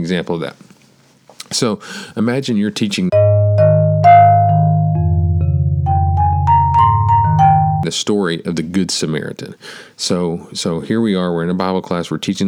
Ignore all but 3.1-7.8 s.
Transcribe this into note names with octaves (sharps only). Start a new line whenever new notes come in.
G#2 D#5
D#3 D#5
G#2 F5
D#3
F2
C#3
F2 G5
G#5
C#3
A#5
A#5
G#2 C6
A#5
D#3
G5